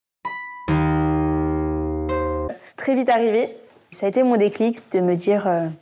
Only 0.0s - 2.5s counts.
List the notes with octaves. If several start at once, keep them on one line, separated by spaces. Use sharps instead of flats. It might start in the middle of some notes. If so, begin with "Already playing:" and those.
B5
D#2
C5